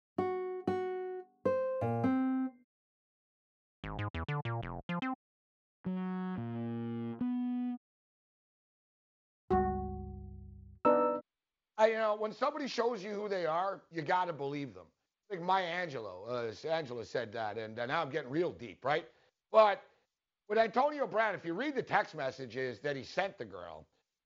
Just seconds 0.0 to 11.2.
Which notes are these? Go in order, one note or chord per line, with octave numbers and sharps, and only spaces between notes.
F#4
F#4
C5
A#2
C4
G#1
G#2
E2
D3
A#2
F1
F3
C4
F#3
A#2
B3
G1 C#2 G3 F#4
B3 D4 D#4 B4 A#5 E6